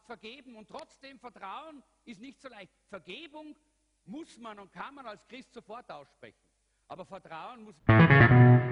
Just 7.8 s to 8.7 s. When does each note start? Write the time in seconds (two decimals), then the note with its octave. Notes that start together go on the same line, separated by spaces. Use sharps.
7.89 A2
7.99 E3
8.10 C#3
8.20 A#2
8.31 B2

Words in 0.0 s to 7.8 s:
vergeben und trotzdem Vertrauen ist nicht so leicht. Vergebung muss man und kann man als Christ sofort aussprechen. Aber Vertrauen muss